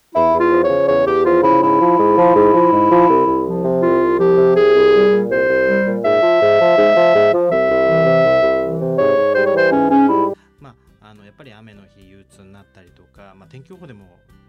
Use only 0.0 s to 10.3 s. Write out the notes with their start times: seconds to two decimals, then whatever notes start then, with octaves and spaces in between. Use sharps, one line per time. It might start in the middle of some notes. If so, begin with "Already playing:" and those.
0.14 E2 E4
0.33 E2
0.39 F4
0.51 F3
0.64 C#5
0.70 C#3
0.88 E2 C#5
1.06 E2 G4
1.25 F3 F4
1.43 C#3 E4
1.62 G#2 E4
1.80 F3
1.98 G#2
2.17 F3
2.35 G#2
2.54 F3
2.72 G#2
2.91 F3
3.09 C2
3.27 C2
3.46 F3
3.64 C3
3.83 C2 F4
4.01 C2
4.20 F3 G4
4.38 C3
4.56 C2 G#4
4.75 C2
4.93 G3
5.11 A#2
5.30 C2 C5
5.48 C2
5.66 G3
5.86 A#2
6.03 G#2 E5
6.22 F3
6.41 G#2
6.59 F3
6.77 G#2
6.96 F3
7.14 G#2
7.32 F3
7.51 C2 E5
7.69 C2
7.88 E3
8.06 C3
8.24 C2
8.43 C2
8.62 E3
8.80 C3
8.98 G#2 C#5
9.17 G#2
9.35 G3 C5
9.46 C#5
9.54 E3 C5
9.72 G#2 C#4
9.90 G#2 C#4
10.08 G3 E4